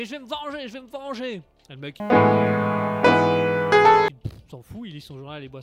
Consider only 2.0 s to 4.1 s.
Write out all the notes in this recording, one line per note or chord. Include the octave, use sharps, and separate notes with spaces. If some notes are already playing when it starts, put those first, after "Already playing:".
Already playing: G#3
A2 E3 G#3 B3
G#2 E3 B3 B4
G#4
A4